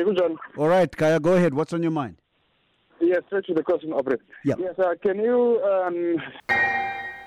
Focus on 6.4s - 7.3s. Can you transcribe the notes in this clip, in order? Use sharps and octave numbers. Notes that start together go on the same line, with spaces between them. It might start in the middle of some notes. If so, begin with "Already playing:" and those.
G5 A#6 C7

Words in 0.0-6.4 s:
good one. All right, Kaya, go ahead. What's on your mind? Yes, straight to the question, Aubrey. Yeah. Yes, uh, can you um,